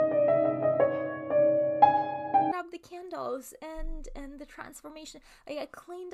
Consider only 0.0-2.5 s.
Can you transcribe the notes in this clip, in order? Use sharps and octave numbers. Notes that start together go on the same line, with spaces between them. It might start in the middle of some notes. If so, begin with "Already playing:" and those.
Already playing: D#5
D5
E5
E5
D#5
C#5
D5
G#5
G5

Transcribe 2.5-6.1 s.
up the candles, and and the transformation. I cleaned